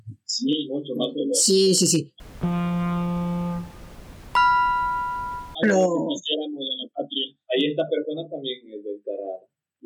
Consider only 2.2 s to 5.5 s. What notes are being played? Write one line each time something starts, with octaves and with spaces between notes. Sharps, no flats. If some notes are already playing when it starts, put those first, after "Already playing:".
F3
B5 F6